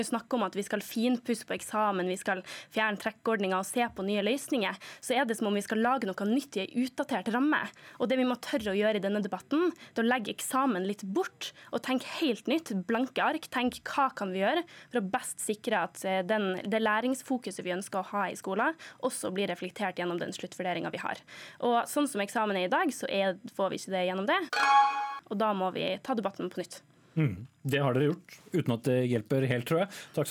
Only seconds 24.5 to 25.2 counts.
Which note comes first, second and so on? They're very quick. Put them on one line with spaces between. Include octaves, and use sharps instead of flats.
F#6 G#5 F6 C#6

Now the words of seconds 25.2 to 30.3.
og da må vi ta debatten på nytt. Mm, det har dere gjort, uten at det hjelper helt, tror jeg. Takk